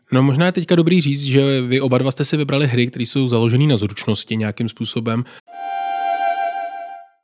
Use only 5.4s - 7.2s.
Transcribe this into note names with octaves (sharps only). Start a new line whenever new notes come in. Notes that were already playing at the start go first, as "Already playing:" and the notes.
F5 G5